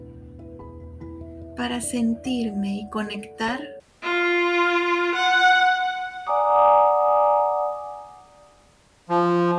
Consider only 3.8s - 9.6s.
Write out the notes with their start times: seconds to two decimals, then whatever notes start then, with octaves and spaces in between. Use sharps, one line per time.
4.03 F4
5.15 F#5
6.27 D5 F#5 G#5 A#5 D6 D#6
9.09 F3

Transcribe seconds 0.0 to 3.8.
para sentirme y conectar